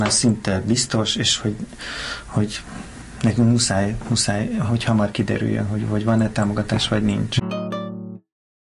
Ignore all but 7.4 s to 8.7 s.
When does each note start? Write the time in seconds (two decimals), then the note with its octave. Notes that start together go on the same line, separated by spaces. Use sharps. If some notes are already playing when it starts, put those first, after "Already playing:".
Already playing: A2 F#3
7.51 D#5
7.72 D5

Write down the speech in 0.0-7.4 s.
már szinte biztos, és hogy, hogy nekünk muszáj, muszáj, hogy hamar kiderüljön, hogy, hogy van-e támogatás, vagy nincs.